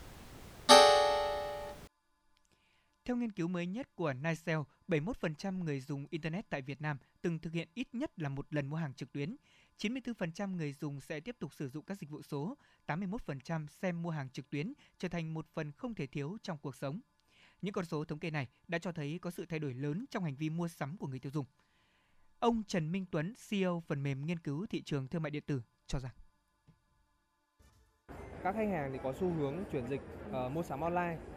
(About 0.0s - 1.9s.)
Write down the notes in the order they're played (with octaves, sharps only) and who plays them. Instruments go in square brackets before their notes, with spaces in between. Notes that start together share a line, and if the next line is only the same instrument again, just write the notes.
[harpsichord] D4 F#4 G#4 A4 D5 G5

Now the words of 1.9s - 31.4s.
Theo nghiên cứu mới nhất của Nicel, 71% người dùng Internet tại Việt Nam từng thực hiện ít nhất là một lần mua hàng trực tuyến. 94% người dùng sẽ tiếp tục sử dụng các dịch vụ số, 81% xem mua hàng trực tuyến trở thành một phần không thể thiếu trong cuộc sống. Những con số thống kê này đã cho thấy có sự thay đổi lớn trong hành vi mua sắm của người tiêu dùng. Ông Trần Minh Tuấn, CEO phần mềm nghiên cứu thị trường thương mại điện tử cho rằng. Các khách hàng thì có xu hướng chuyển dịch uh, mua sắm online.